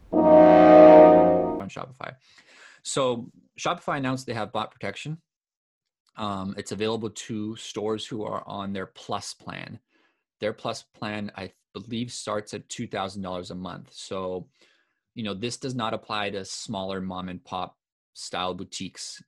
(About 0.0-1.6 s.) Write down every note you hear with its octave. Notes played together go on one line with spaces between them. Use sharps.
F#2 F3 A#3 D#4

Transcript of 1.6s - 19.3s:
on Shopify. So Shopify announced they have bot protection. Um, it's available to stores who are on their Plus plan. Their Plus plan, I believe, starts at two thousand dollars a month. So you know this does not apply to smaller mom and pop style boutiques.